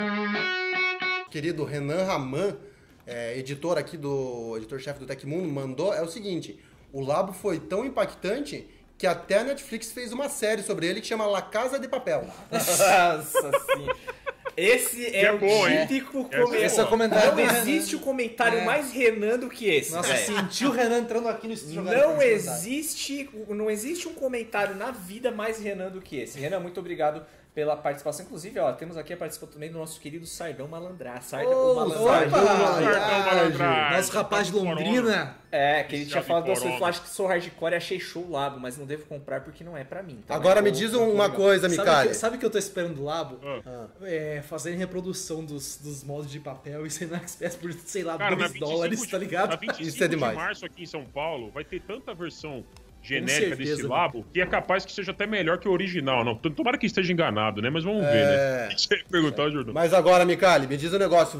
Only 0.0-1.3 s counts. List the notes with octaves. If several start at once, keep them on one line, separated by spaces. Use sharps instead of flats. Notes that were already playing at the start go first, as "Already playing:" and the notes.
Already playing: G#3
F#4
F#4
F#4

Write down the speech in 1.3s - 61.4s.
querido Renan Raman, é, editor aqui do. editor-chefe do Tecmundo, mandou é o seguinte: o Labo foi tão impactante que até a Netflix fez uma série sobre ele que chama La Casa de Papel. Nossa senhora. Esse é, é o bom, típico é comentário. Esse é o comentário Não existe o comentário É. mais Renan do que esse. Nossa, velho. senti o Renan entrando aqui no estúdio. Não existe, não existe um comentário na vida mais Renan do que esse. Renan, muito obrigado pela participação. Inclusive, ó, temos aqui a participação também do nosso querido Sardão Malandrar. Sardão Ô, Malandrar. opa! Cartão malandragem. Nosso rapaz de Londrina. É, que ele tinha já falado corona. eu acho que sou hardcore e achei show o labo, mas não devo comprar porque não é pra mim. tá? Agora Mas me diz uma legal. coisa, que, sabe o que eu tô esperando do Labo? Ah. É, fazerem reprodução dos, dos modos de papel e ser na Express por, sei lá, Cara, na 2 25 dólares, de, tá ligado? Na 25 Isso é demais. de março aqui em São Paulo, vai ter tanta versão genérica certeza, desse né? labo que é capaz que seja até melhor que o original. Não, tomara que esteja enganado, né? Mas vamos ver, É. né? O que você ia perguntar, Jordão? Mas agora, Micali, me diz um negócio.